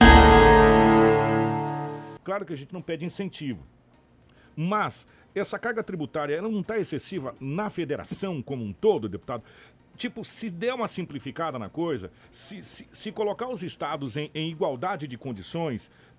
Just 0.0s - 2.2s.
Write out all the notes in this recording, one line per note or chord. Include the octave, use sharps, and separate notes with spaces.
G#1 C#2 A2 D3 A#3 D#4 G#4 F#5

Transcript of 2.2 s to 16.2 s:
Claro que a gente não pede incentivo. Mas essa carga tributária não está excessiva na federação como um todo, deputado? Tipo, se der uma simplificada na coisa, se, se, se colocar os estados em, em igualdade de condições,